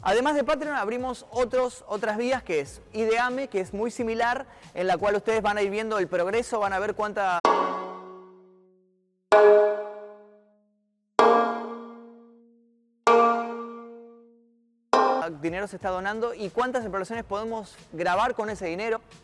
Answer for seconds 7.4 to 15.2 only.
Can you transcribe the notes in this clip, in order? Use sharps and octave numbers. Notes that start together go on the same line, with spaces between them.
F#3
G#3
A#3
A#3
C4